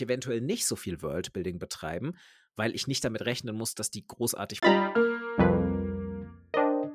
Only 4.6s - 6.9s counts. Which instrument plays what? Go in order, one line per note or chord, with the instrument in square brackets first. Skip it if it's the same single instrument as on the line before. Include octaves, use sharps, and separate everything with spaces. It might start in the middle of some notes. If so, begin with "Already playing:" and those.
[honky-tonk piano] G3 D#4 F4 [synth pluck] A#5 B5 A6
[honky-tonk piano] A#3 [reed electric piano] F6
[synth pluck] C2 F2 B4 [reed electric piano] G3 A#4
[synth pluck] D4 D#5 [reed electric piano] A#4 C5 G5